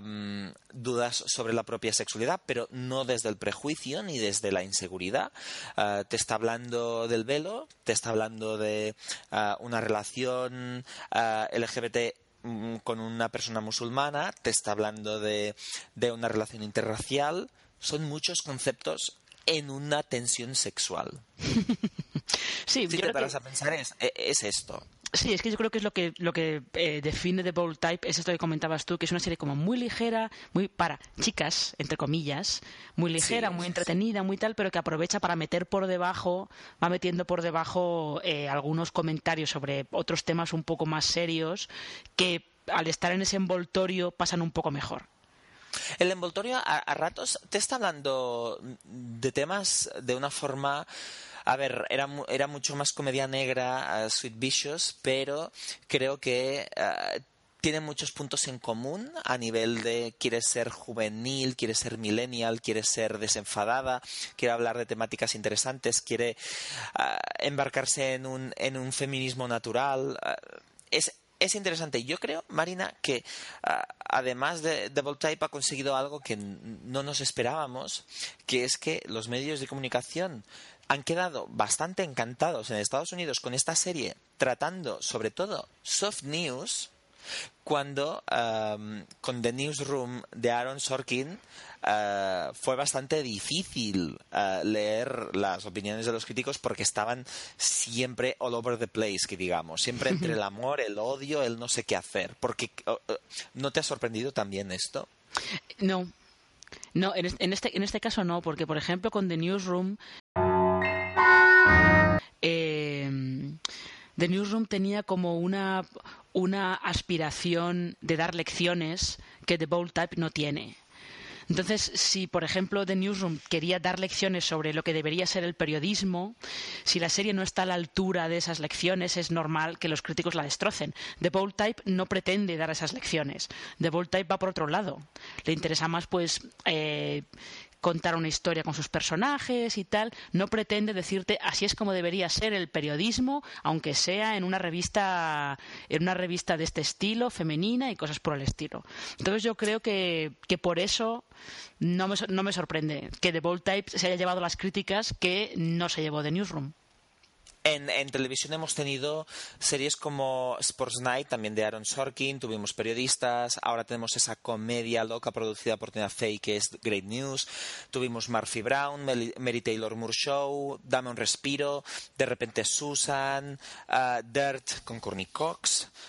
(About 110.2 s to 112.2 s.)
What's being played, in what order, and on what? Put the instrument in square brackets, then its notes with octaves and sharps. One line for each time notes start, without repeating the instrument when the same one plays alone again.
[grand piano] F#2 F#3 A5
A#6 C7 E7
[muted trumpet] F#4 [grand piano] A5 B5 C6
[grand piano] G1 F2 [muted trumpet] D#4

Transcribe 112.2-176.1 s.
eh, The Newsroom tenía como una, una aspiración de dar lecciones que The Bold Type no tiene. Entonces, si por ejemplo The Newsroom quería dar lecciones sobre lo que debería ser el periodismo, si la serie no está a la altura de esas lecciones, es normal que los críticos la destrocen. The Bold Type no pretende dar esas lecciones. The Bold Type va por otro lado. Le interesa más, pues, eh, contar una historia con sus personajes y tal, no pretende decirte así es como debería ser el periodismo, aunque sea en una revista en una revista de este estilo, femenina y cosas por el estilo. Entonces yo creo que, que por eso no me, no me sorprende que The Bold se haya llevado las críticas que no se llevó de Newsroom. En, televisión hemos tenido series como Sports Night, también de Aaron Sorkin, tuvimos periodistas, ahora tenemos esa comedia loca producida por Tina Fey que es Great News, tuvimos Murphy Brown, Mary Taylor Moore Show, Dame un respiro, de repente Susan, uh, Dirt con Courtney Cox,